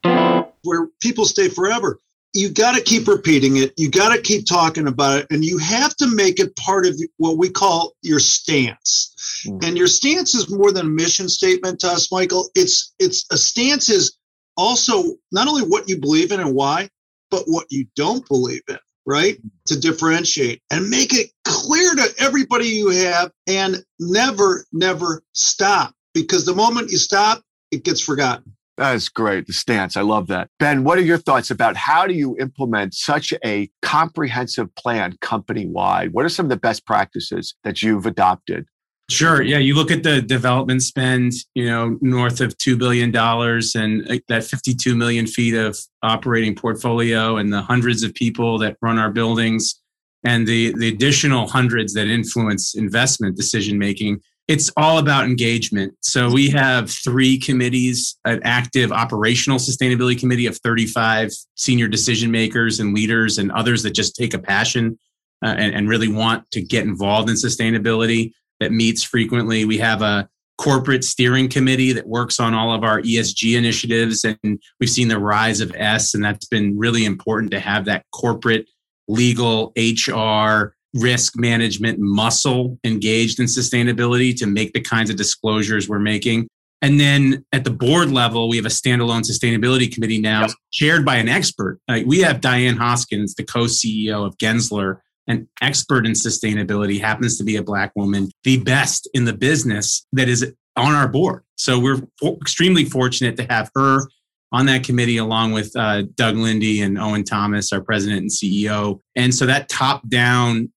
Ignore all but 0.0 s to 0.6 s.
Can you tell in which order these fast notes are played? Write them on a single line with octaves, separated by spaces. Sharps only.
F3 B3 C4 D3 E4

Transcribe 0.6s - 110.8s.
where people stay forever, you got to keep repeating it. You got to keep talking about it. And you have to make it part of what we call your stance. Mm-hmm. And your stance is more than a mission statement to us, Michael. It's, it's a stance is also not only what you believe in and why, but what you don't believe in, right? To differentiate and make it clear to everybody you have and never, never stop because the moment you stop, it gets forgotten. That's great. The stance. I love that. Ben, what are your thoughts about how do you implement such a comprehensive plan company wide? What are some of the best practices that you've adopted? Sure. Yeah. You look at the development spend, you know, north of $2 billion and uh, that 52 million feet of operating portfolio and the hundreds of people that run our buildings and the, the additional hundreds that influence investment decision making it's all about engagement. So we have three committees, an active operational sustainability committee of 35 senior decision makers and leaders and others that just take a passion uh, and, and really want to get involved in sustainability that meets frequently. We have a corporate steering committee that works on all of our ESG initiatives. And we've seen the rise of S, and that's been really important to have that corporate, legal, HR, risk management muscle engaged in sustainability to make the kinds of disclosures we're making. And then at the board level, we have a standalone sustainability committee now yep. chaired by an expert. Uh, we have Diane Hoskins, the co CEO of Gensler, an expert in sustainability, happens to be a black woman, the best in the business that is on our board. So we're extremely fortunate to have her on that committee along with uh, Doug Linde and Owen Thomas, our president and CEO. And so that top down